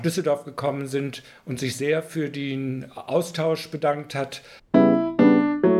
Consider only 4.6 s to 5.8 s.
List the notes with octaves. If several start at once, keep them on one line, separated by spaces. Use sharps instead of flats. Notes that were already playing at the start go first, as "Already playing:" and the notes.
C#3 G3 B3 E4
C#3 G3 B3 D4
F#3 A3 E4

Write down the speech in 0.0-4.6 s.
Düsseldorf gekommen sind und sich sehr für den Austausch bedankt hat.